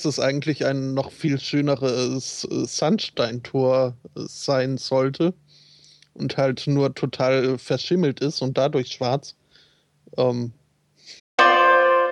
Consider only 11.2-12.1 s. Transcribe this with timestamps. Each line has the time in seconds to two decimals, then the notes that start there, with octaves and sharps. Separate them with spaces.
11.39 F4 C5 D5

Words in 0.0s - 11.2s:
das eigentlich ein noch viel schöneres Sandsteintor sein sollte, und halt nur total verschimmelt ist und dadurch schwarz, ähm,